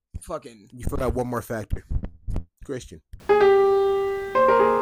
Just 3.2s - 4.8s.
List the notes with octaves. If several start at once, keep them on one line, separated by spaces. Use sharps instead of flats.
G#4
G4
C5
A#4
G#4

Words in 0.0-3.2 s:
fucking, You forgot one more factor, Christian.